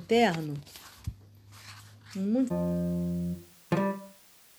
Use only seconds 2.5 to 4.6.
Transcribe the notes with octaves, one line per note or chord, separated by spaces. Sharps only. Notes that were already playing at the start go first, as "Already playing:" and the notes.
Already playing: F2 F3
F3
G3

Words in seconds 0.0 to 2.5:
interno, muito